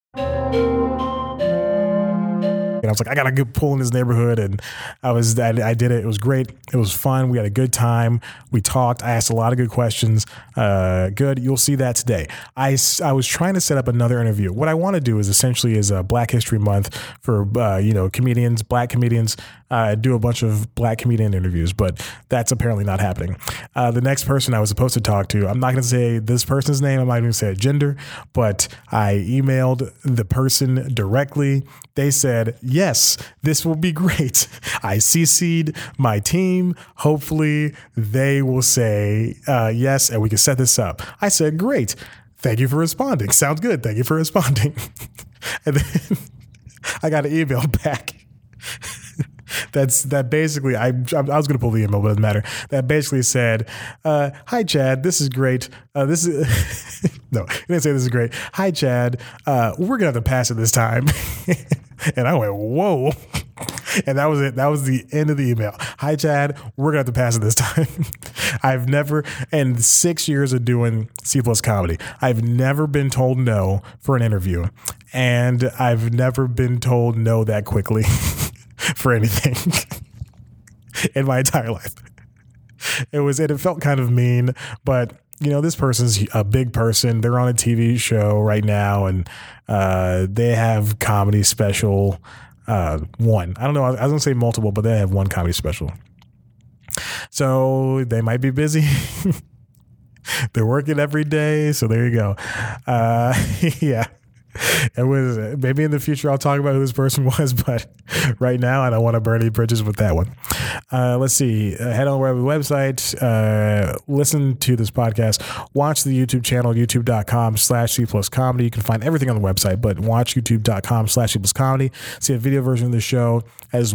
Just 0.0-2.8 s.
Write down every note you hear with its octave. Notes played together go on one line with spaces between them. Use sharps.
D#2 B2 C4 C#5
A#4
C6
F3 G#3 D5
D5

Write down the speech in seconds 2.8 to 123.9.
and I was like, I got a good pull in this neighborhood, and I was I, I, did it. It was great. It was fun. We had a good time. We talked. I asked a lot of good questions. Uh, good. You'll see that today. I, I was trying to set up another interview. What I want to do is essentially is a Black History Month for uh, you know comedians, Black comedians uh, do a bunch of black comedian interviews, but that's apparently not happening. Uh, the next person I was supposed to talk to, I'm not going to say this person's name, I'm not even going to say gender, but I emailed the person directly. They said, yes, this will be great. I CC'd my team. Hopefully, they will say uh, yes, and we can set this up. I said, great. Thank you for responding. Sounds good. Thank you for responding. and then I got an email back that's that basically I I was going to pull the email, but it doesn't matter. That basically said, uh, "Hi Chad, this is great. Uh, this is no, it didn't say this is great. Hi Chad, uh, we're gonna have to pass it this time." and I went, "Whoa." And that was it. That was the end of the email. Hi, Chad. We're gonna have to pass it this time. I've never, in six years of doing C plus comedy, I've never been told no for an interview, and I've never been told no that quickly. for anything. in my entire life. It was, and it felt kind of mean, but you know, this person's a big person. They're on a TV show right now, and uh, they have comedy special. Uh, one, I don't know. I was gonna say multiple, but they have one comedy special. So they might be busy. They're working every day. So there you go. Uh, yeah. it was maybe in the future I'll talk about who this person was, but right now I don't want to burn any bridges with that one. Uh, let's see. Uh, head on over to the website, uh, listen to this podcast, watch the YouTube channel, youtube.com slash C plus comedy. You can find everything on the website, but watch youtube.com slash C plus comedy. See a video version of the show as